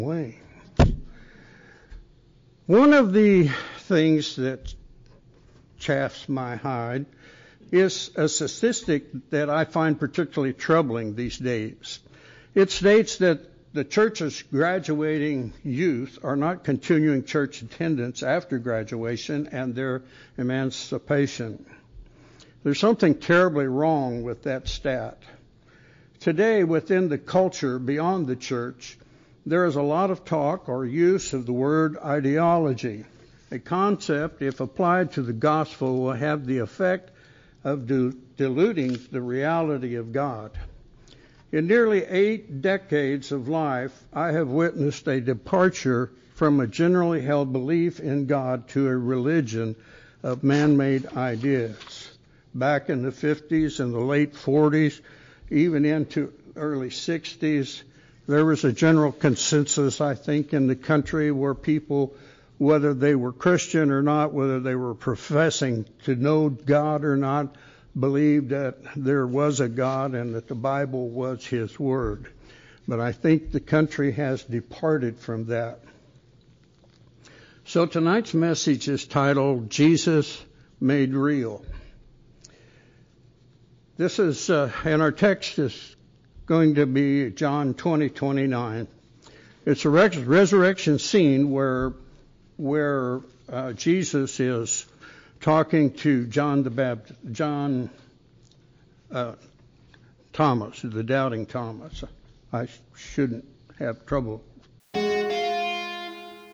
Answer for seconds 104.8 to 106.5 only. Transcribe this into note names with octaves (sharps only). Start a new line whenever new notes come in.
G#3 F#4
F4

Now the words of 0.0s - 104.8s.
Wayne. One of the things that chafes my hide is a statistic that I find particularly troubling these days. It states that the church's graduating youth are not continuing church attendance after graduation and their emancipation. There's something terribly wrong with that stat. Today, within the culture beyond the church, there is a lot of talk or use of the word ideology. A concept, if applied to the gospel, will have the effect of diluting the reality of God. In nearly eight decades of life, I have witnessed a departure from a generally held belief in God to a religion of man-made ideas. Back in the 50s and the late 40s, even into early 60s, there was a general consensus, I think, in the country where people whether they were Christian or not, whether they were professing to know God or not, believed that there was a God and that the Bible was His Word. But I think the country has departed from that. So tonight's message is titled Jesus Made Real. This is, uh, and our text is going to be John 20, 29. It's a resurrection scene where, where uh, Jesus is talking to John the Baptist, John uh, Thomas, the doubting Thomas. I shouldn't have trouble